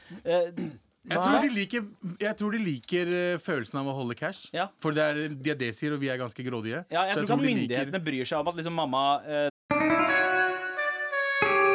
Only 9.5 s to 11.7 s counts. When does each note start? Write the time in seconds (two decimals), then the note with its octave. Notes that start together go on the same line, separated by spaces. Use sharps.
9.71 D4
9.80 D#4
9.90 E4
9.99 F4
10.08 F#4 C#5
10.77 D5
11.12 C#5
11.42 G#4
11.46 G4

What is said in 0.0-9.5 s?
uh, Jeg tror, de liker, jeg tror de liker eh, følelsen av å holde cash. Ja. For det er, de er desier, og vi er ganske grådige. Ja, jeg Så tror ikke at myndighetene myndighetene bryr seg om at liksom mamma eh,